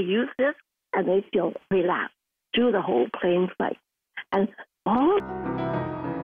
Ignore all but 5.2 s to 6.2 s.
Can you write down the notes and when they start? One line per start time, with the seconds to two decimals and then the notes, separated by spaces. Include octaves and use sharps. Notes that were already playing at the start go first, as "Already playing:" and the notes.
Already playing: C2
5.29 F#4
5.43 C3 E3 F#4
5.58 E4
5.73 F2 D#4
6.04 C#3 E3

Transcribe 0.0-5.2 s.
use this and they feel relaxed through the whole plane flight. And all